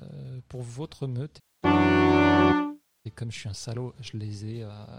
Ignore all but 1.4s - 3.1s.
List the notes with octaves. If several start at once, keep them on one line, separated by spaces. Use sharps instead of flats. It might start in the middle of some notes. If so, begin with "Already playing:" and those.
F#2 E3 F#3 D4 F#4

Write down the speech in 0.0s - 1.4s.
pour votre meute.